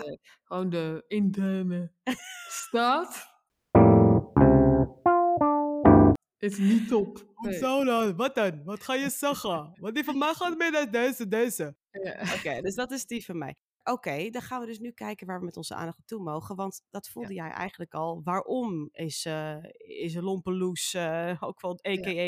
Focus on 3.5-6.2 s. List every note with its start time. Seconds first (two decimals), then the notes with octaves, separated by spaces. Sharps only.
3.75 F2 A2 G3 A#3
4.37 C#2 C3
5.06 F4
5.41 D4
5.85 G1 D2 E3 G4